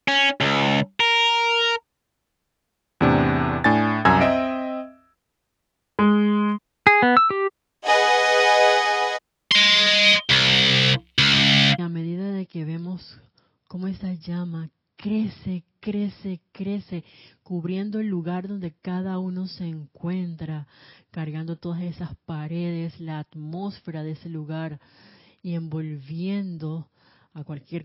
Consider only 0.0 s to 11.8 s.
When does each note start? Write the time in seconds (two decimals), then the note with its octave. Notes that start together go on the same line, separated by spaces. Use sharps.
0.08 C#4
0.40 C#2
1.00 A#4
3.01 E2 A2 C3 D4
3.64 A2 D4 G#5 A6
4.05 C2 F#2 G#5 A#5 E6 G#6
4.21 C4 D#5 E5 D7
5.99 G#3
6.87 G#4
7.02 B3
7.17 E6
7.30 G4
7.84 G#4 B4 D#5 F#5 G#5
9.51 D#5 C6
10.31 C2
11.19 C#2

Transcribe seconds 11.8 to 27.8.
a medida de que vemos cómo esa llama crece, crece, crece, cubriendo el lugar donde cada uno se encuentra, cargando todas esas paredes, la atmósfera de ese lugar y envolviendo a cualquier